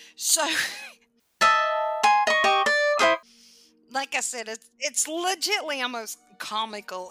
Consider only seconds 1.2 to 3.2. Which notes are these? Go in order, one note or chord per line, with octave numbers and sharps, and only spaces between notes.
D#5 E5 A5
G#5 C6
D#5 C#6
G4 D#5 C#6
D5
E4 G#4 C5 D#6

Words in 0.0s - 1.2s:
So,